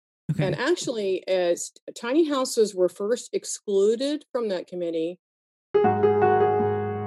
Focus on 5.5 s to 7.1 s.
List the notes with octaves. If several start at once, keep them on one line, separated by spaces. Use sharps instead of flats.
G#4
G#2 F#4
G#4
D#3 F#4
G#4
G#2